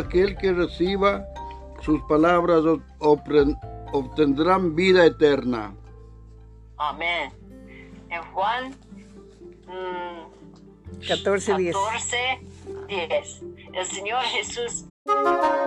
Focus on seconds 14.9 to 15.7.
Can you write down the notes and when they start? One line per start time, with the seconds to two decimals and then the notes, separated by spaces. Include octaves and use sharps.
15.08 C#4 G#4
15.25 F4
15.42 D#4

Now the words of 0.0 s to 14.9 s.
aquel que reciba sus palabras obtendrán vida eterna. Amén. En Juan mm, 14, 10. 14, 10. El Señor Jesús